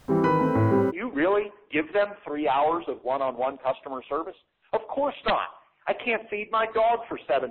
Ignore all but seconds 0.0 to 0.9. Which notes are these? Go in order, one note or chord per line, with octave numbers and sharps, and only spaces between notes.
E3 G3 C4
D#3 B4 B5
A3 C4
A2
G3 C4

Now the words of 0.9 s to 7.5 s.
you really give them three hours of one-on-one customer service? Of course not. I can't feed my dog for seven